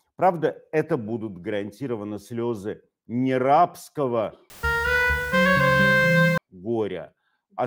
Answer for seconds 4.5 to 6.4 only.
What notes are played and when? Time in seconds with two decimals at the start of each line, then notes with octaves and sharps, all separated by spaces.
4.64 D2 A#4
4.87 D2 B4
5.10 D2
5.33 F#3 C5
5.46 C#5
5.56 C#3 C5
5.79 G3
6.03 E3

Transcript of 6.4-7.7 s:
горя, а